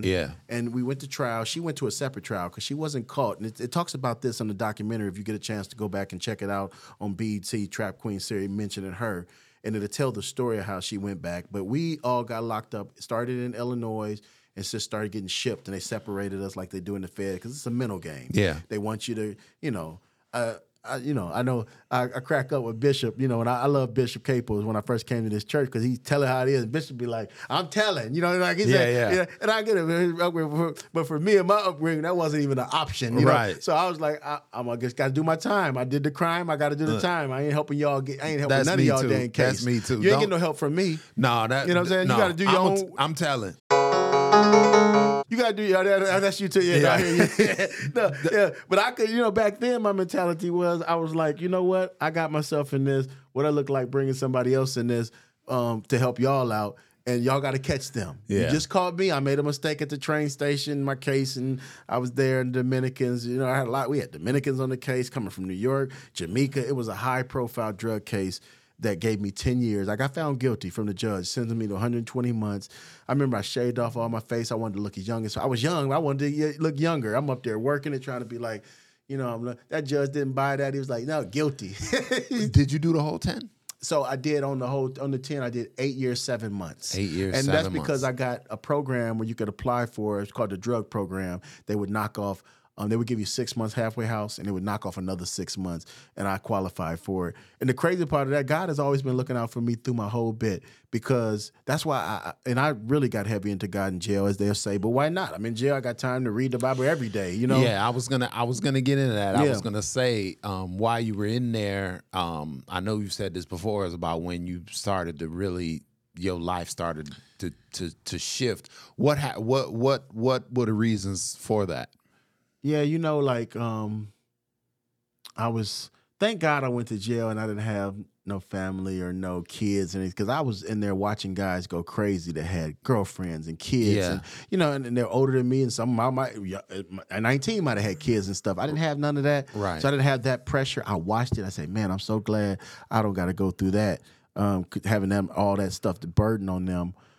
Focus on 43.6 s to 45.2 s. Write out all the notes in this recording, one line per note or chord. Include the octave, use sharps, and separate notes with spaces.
C#3 B4
F#3
C#3
G#3 G#4
G#4
C#3 A4
B4
G#3 A4
C#3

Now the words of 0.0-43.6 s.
Yeah. And we went to trial. She went to a separate trial because she wasn't caught. And it, it talks about this on the documentary. If you get a chance to go back and check it out on BET, Trap Queen series mentioning her. And it'll tell the story of how she went back. But we all got locked up. It started in Illinois and just started getting shipped. And they separated us like they do in the Fed because it's a mental game. Yeah. They want you to, you know, uh, I, you know, I know I, I crack up with Bishop, you know, and I, I love Bishop Capos when I first came to this church because he's telling how it is. Bishop be like, I'm telling, you know, like he Yeah, said, yeah. and I get it. But for me and my upbringing, that wasn't even an option, you know? Right. So I was like, I, I'm I just got to do my time. I did the crime. I got to do the time. I ain't helping y'all get. I ain't helping Uh, none of y'all too. damn case. That's me too. You ain't getting no help from me. no, that You know what I'm saying? You gotta do your I'm own- I'm telling.